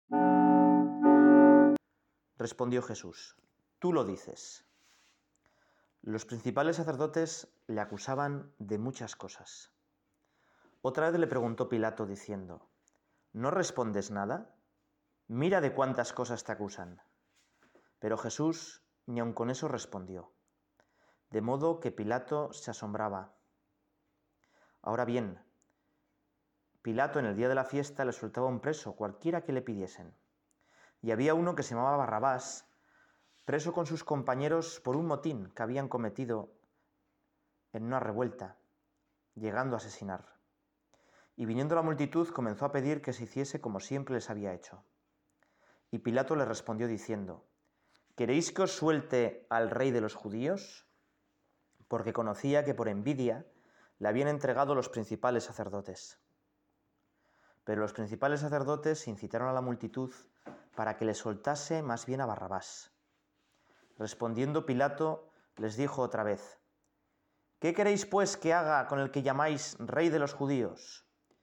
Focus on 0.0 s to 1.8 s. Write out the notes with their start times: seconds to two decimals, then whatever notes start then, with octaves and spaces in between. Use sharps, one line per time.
0.10 C#3 F#3 B3 D4
1.01 C#3 F#3 B3 D4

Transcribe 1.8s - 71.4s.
Respondió Jesús, tú lo dices. Los principales sacerdotes le acusaban de muchas cosas. Otra vez le preguntó Pilato diciendo, ¿No respondes nada? Mira de cuántas cosas te acusan. Pero Jesús ni aun con eso respondió. De modo que Pilato se asombraba. Ahora bien, Pilato en el día de la fiesta le soltaba un preso, cualquiera que le pidiesen. Y había uno que se llamaba Barrabás, preso con sus compañeros por un motín que habían cometido en una revuelta, llegando a asesinar. Y viniendo la multitud comenzó a pedir que se hiciese como siempre les había hecho. Y Pilato le respondió diciendo, ¿Queréis que os suelte al rey de los judíos? Porque conocía que por envidia le habían entregado los principales sacerdotes. Pero los principales sacerdotes incitaron a la multitud para que le soltase más bien a Barrabás Respondiendo Pilato, les dijo otra vez, ¿Qué queréis pues que haga con el que llamáis rey de los judíos?